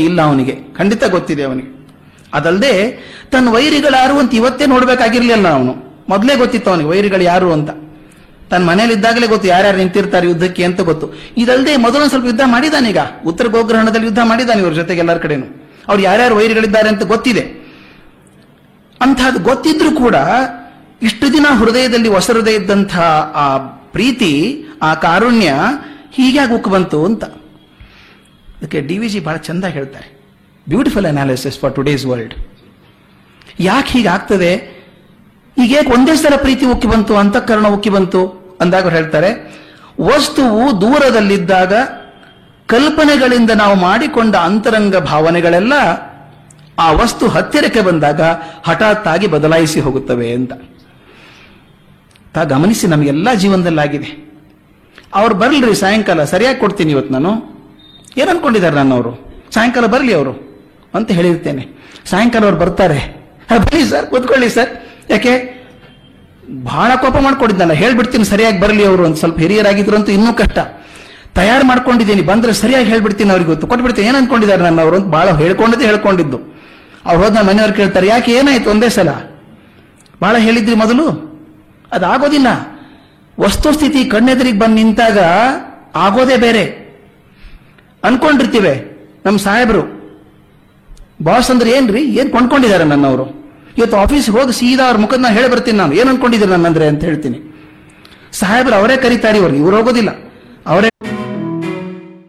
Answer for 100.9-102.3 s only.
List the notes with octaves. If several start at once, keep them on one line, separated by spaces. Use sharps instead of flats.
A3
B2 G#3 B3
E3 E4
F#3 F#4